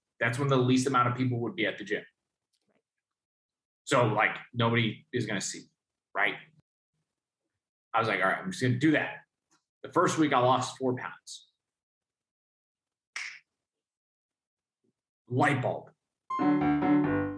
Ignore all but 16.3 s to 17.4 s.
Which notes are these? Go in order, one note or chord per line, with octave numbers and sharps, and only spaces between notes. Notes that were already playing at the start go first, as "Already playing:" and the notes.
Already playing: C6
D3 F#3
D2
D3 F#3
G1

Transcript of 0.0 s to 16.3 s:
that's when the least amount of people would be at the gym. So, like, nobody is going to see, right? I was like, all right, I'm just going to do that. The first week, I lost four pounds. Light bulb.